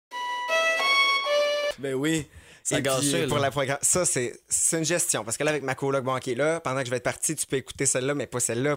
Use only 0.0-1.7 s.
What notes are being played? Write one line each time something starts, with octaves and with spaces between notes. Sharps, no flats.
B5
E5
C#6
D5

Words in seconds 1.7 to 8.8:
Ben oui. Ça puis, gâché. pour la programme. Ça, c'est c'est une gestion. Parce que là, avec ma coloc, bon, ok, là, pendant que je vais être parti, tu peux écouter celle-là, mais pas celle-là.